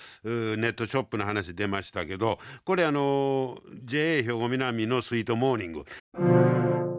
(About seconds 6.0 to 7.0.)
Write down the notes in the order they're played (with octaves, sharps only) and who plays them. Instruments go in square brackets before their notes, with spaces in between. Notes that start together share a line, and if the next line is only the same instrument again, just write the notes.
[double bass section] B2 D3 F3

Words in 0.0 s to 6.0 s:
ネットショップの話出ましたけど、これあのー JA 兵庫南のスイートモーニング。